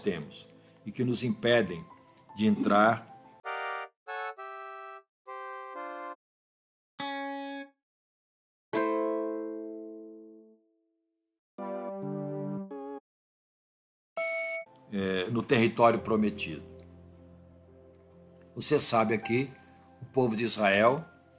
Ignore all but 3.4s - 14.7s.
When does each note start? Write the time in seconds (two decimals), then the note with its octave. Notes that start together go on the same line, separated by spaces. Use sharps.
3.45 G4 A#4 D5 D#5 F5 F#5
4.08 A4 C#5 F#5 G#5 E6
4.38 G4 E5
5.27 G4 C5
5.75 D4 F4 C5
7.00 C#4
8.73 A3 E4 C5
11.58 G3 B3 F4 D5
12.02 D3
12.71 C#4 G#4
14.17 E5 C#7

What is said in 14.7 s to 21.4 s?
é, no território prometido. Você sabe aqui, o povo de Israel